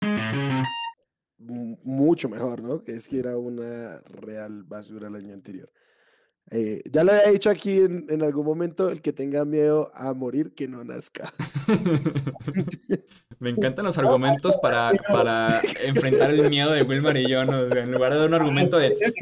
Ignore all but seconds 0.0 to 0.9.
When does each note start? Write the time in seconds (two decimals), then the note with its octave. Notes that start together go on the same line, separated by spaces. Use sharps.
0.03 G#3
0.18 A2
0.33 C#3
0.50 C3
0.65 A#5